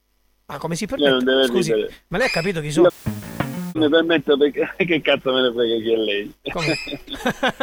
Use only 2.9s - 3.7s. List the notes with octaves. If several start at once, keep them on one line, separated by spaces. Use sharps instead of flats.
G#2 G#3 A3
A1 G2
C3 A#3 C#4
F3